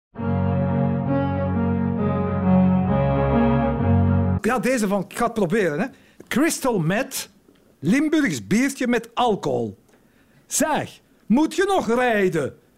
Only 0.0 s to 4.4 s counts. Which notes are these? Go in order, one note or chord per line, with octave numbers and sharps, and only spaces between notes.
F#2 C#3 A#3
A#3
F#2 C#3 C#4
A#3
F#2 C#3 G#3
F#3
C#2 C#3 G#3
A#3
F#2 C#3 A#3